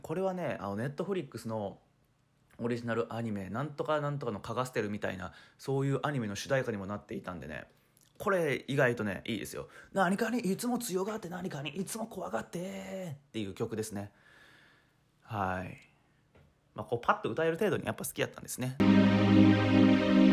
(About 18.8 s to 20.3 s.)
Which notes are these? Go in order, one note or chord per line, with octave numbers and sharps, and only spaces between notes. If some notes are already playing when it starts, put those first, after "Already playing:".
Already playing: G#2 G3 C4 D#4
G3 C4 D#4